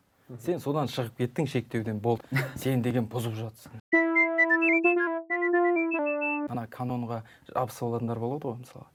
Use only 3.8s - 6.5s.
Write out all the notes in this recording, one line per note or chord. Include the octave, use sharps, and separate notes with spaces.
E4 B6
C7
B6
A6
E7
C7
D7
F4 E7
F4 G#6
E4
F4 B6
B6
F4 A6
B6
E4 D7
E4 E7
D4
E7
E7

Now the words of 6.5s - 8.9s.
Ана канонға жабысып алатындар болады ғой мысалы.